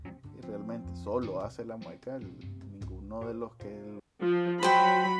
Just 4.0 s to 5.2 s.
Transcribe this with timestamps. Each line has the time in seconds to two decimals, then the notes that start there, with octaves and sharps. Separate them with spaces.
4.20 F3
4.63 F#3 C5 G5 B5